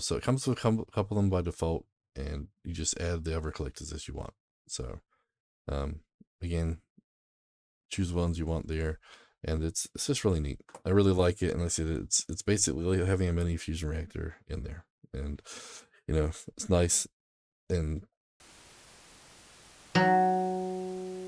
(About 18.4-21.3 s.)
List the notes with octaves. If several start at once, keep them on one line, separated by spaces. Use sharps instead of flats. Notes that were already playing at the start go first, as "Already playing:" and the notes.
F#3